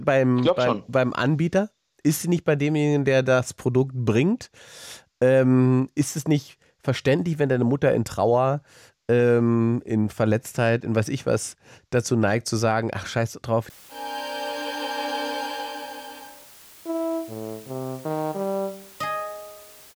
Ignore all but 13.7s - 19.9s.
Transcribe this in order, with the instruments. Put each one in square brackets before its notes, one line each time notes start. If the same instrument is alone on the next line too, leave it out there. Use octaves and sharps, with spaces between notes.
[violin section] C4 D4 A#4 G#5 A5 G6
[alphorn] E4
A2
C3
D#3
G3
[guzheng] G#4 D#5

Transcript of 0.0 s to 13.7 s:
beim, beim, beim Anbieter? Ist sie nicht bei demjenigen, der das Produkt bringt? Ähm, ist es nicht verständlich, wenn deine Mutter in Trauer, ähm, in Verletztheit, in weiß ich was, dazu neigt zu sagen, ach scheiß drauf,